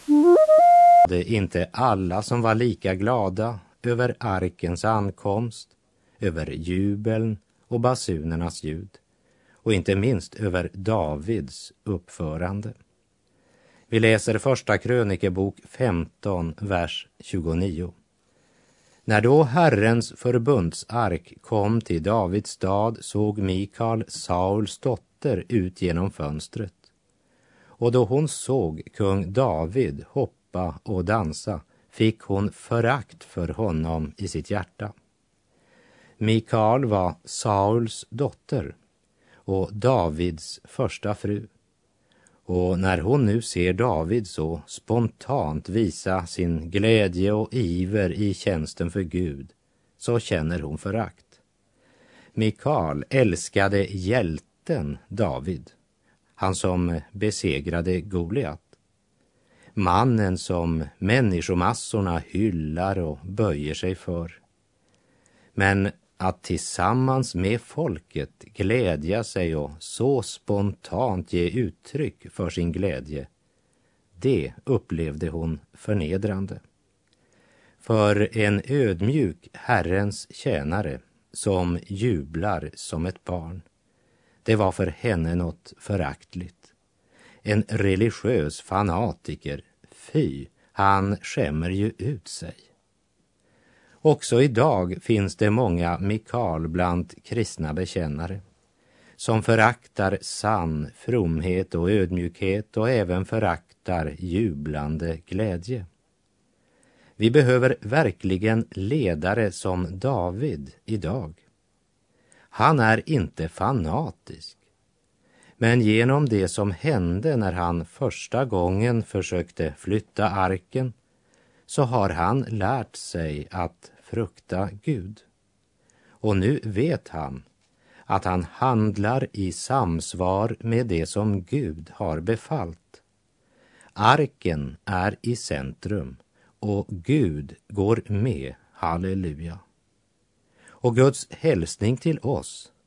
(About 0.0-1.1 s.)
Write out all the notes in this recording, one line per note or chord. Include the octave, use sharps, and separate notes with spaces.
D4
F4
D#5
D#5
F5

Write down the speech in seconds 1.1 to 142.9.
det inte alla som var lika glada över arkens ankomst, över jubeln och basunernas ljud och inte minst över Davids uppförande. Vi läser första krönikebok 15, vers 29. När då Herrens förbundsark kom till Davids stad såg Mikael, Sauls dotter, ut genom fönstret. Och då hon såg kung David hoppa och dansa fick hon förakt för honom i sitt hjärta. Mikael var Sauls dotter och Davids första fru. Och när hon nu ser David så spontant visa sin glädje och iver i tjänsten för Gud så känner hon förakt. Mikael älskade hjälten David, han som besegrade Goliat. Mannen som människomassorna hyllar och böjer sig för. Men att tillsammans med folket glädja sig och så spontant ge uttryck för sin glädje, det upplevde hon förnedrande. För en ödmjuk Herrens tjänare som jublar som ett barn, det var för henne något föraktligt. En religiös fanatiker, fy, han skämmer ju ut sig. Också idag finns det många Mikal bland kristna bekännare som föraktar sann fromhet och ödmjukhet och även föraktar jublande glädje. Vi behöver verkligen ledare som David idag. Han är inte fanatisk, men genom det som hände när han första gången försökte flytta arken så har han lärt sig att frukta Gud. Och nu vet han att han handlar i samsvar med det som Gud har befallt. Arken är i centrum och Gud går med, halleluja. Och Guds hälsning till oss